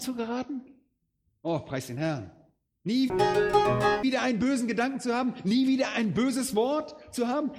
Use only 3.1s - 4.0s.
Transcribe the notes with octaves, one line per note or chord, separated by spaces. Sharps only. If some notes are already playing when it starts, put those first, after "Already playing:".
Already playing: F#3
D#4 G#4
G#3
D#4 G#4
B2 G#3
F#3 C#4 G#4